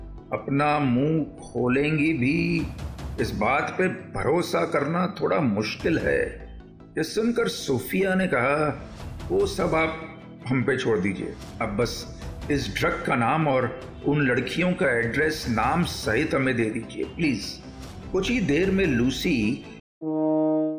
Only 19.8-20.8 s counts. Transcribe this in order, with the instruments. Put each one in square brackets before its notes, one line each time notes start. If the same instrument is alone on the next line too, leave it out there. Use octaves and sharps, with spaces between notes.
[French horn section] D#3 D#4